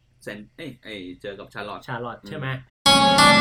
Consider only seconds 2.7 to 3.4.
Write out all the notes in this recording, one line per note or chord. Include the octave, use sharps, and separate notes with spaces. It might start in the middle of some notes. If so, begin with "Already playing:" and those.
C#3 F#3 A3 C4 C#4
D4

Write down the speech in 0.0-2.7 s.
เซนเอ้ยเอ้ยเจอกับชาร์ลอตชาร์ลอตอืมใช่ไหม